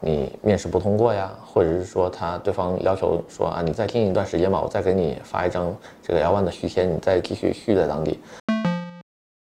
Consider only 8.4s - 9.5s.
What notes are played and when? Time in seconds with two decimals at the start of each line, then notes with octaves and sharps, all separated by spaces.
8.49 A3
8.65 F3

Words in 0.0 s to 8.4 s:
你面试不通过呀，或者是说他对方要求说啊，你再经营一段时间吧，我再给你发一张这个 L 万的续签，你再继续续在当地，